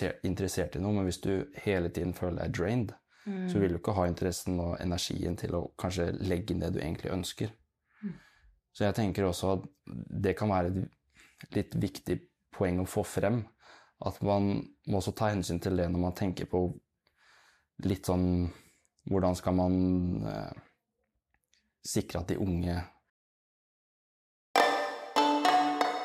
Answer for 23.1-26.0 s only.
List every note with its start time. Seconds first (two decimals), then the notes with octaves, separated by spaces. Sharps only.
24.56 D5 F5 G5
25.16 D4 A4
25.45 D3 F#4
25.81 F#5